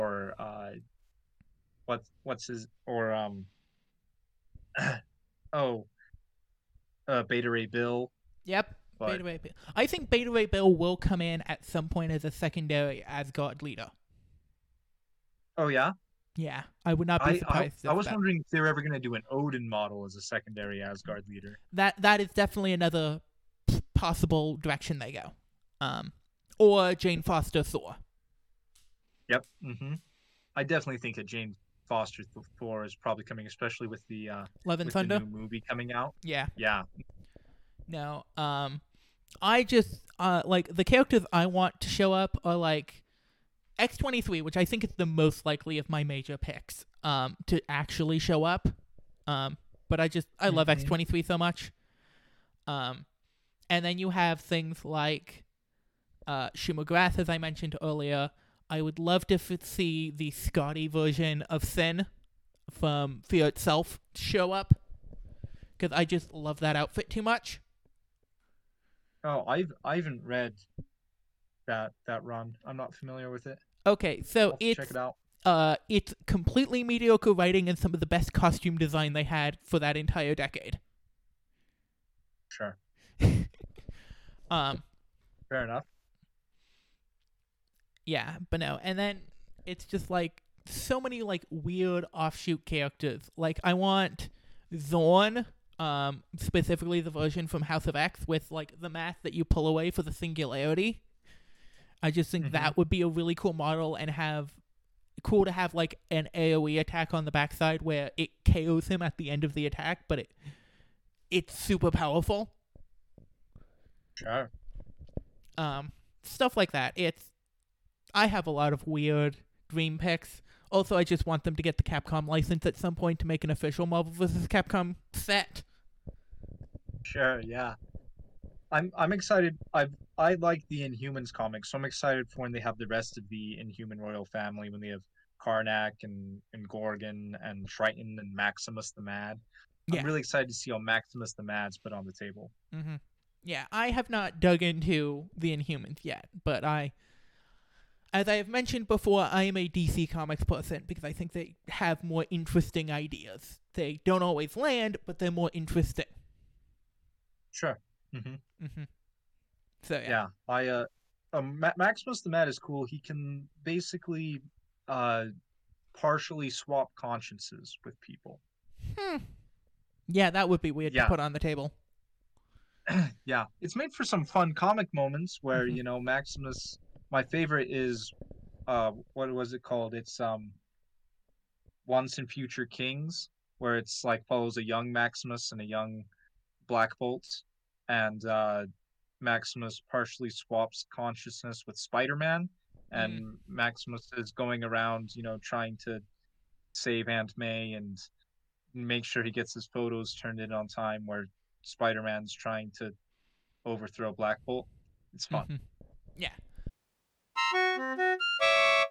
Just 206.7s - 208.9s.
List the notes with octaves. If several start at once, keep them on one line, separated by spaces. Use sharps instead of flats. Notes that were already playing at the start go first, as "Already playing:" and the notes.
A#5 C6 E6
F#4 C#6
C4
F#4
F6
C#5 E5 C#6 D6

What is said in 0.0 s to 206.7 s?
or uh, what what's his or um, oh, uh, Beta Ray Bill. Yep. But Beta Ray Bill. I think Beta Ray Bill will come in at some point as a secondary Asgard leader. oh yeah, Yeah, I would not be I I, surprised. I was that, wondering if they were ever going to do an Odin model as a secondary Asgard leader. that that is definitely another possible direction they go. Um, or Jane Foster Thor. Yep. Mm-hmm. I definitely think that Jane Foster Thor is probably coming, especially with the uh, Love and Thunder. movie coming out. Yeah. Yeah. No. Um, I just uh like the characters I want to show up are like X twenty three, which I think is the most likely of my major picks. Um, to actually show up. Um, but I just I love Mhm. X twenty three so much. Um, and then you have things like uh Shuma-Gorath, as I mentioned earlier. I would love to f- see the Skadi version of Sin from Fear itself show up because I just love that outfit too much. Oh, I've I haven't read that that run. I'm not familiar with it. Okay, so it's check it out. uh it's completely mediocre writing and some of the best costume design they had for that entire decade. Sure. Um Fair enough. yeah, but no. And then it's just like so many like weird offshoot characters. Like I want Zorn, um specifically the version from House of X with like the math that you pull away for the singularity. I just think Mhm. that would be a really cool model and have cool to have like an AoE attack on the backside where it KOs him at the end of the attack, but it it's super powerful. Sure. Um stuff like that. It's I have a lot of weird dream picks. Also, I just want them to get the Capcom license at some point to make an official Marvel vs. Capcom set. Sure. Yeah. I'm I'm excited. I I like the Inhumans comics, so I'm excited for when they have the rest of the Inhuman royal family. When they have Karnak and and Gorgon and Triton and Maximus the Mad. Yeah. I'm really excited to see how Maximus the Mad's put on the table. hmm Yeah, I have not dug into the Inhumans yet, but I, as I have mentioned before, I am a DC Comics person because I think they have more interesting ideas. They don't always land, but they're more interesting. Sure. Hmm hmm So yeah. Yeah. I uh, um, Ma- Maximus the Mad is cool. He can basically uh partially swap consciences with people. Hmm. Yeah, that would be weird Yeah. to put on the table. yeah, it's made for some fun comic moments where Mhm. you know Maximus. My favorite is, uh, what was it called? It's um, Once and Future Kings, where it's like follows a young Maximus and a young Black Bolt, and uh, Maximus partially swaps consciousness with Spider-Man, and Maximus is going around, you know, trying to save Aunt May and make sure he gets his photos turned in on time, where Spider-Man's trying to overthrow Black Bolt. It's fun. Mhm. Yeah.